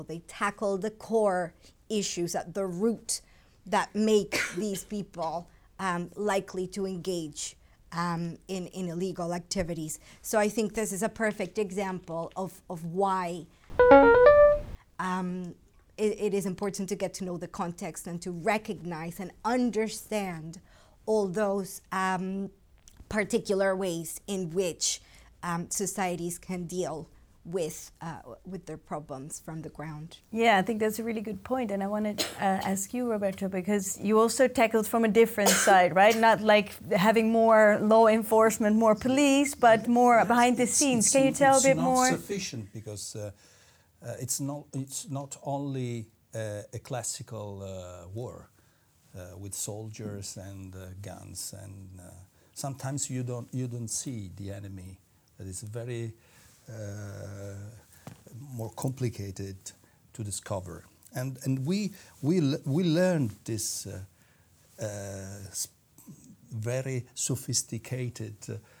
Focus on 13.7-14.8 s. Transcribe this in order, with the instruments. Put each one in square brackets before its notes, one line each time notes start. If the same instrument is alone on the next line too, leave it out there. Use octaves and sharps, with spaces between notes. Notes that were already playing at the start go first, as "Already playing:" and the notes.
[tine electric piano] B4
C#4
A#4
B4
D5